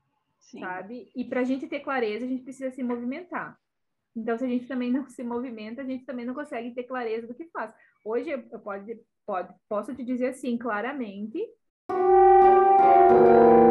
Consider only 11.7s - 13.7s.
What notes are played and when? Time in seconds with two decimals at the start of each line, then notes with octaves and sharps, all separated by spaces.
11.89 F#4 G4
12.42 G4 D5
12.79 F4 F#4 G#4 C#5
13.09 A#2 E3 G5
13.26 G5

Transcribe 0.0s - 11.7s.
Sim. Sabe? E para a gente ter clareza, a gente precisa se movimentar. Então, se a gente também não se movimenta, a gente também não consegue ter clareza do que faz. Hoje eu pode, pode, posso te dizer assim claramente,